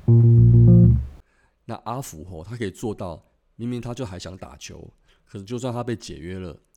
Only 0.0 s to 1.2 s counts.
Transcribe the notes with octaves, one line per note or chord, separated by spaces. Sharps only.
A#2
A#2
A#1
A#2
F3
C#2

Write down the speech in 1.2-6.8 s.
那阿福吼，他可以做到，明明他就还想打球。可是，就算他被解约了，